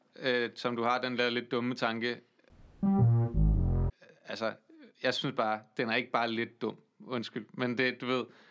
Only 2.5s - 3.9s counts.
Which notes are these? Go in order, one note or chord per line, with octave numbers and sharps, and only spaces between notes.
G3
A#2
G#1
F1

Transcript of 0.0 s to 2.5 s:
øh, som du har, den der lidt dumme tanke, øh,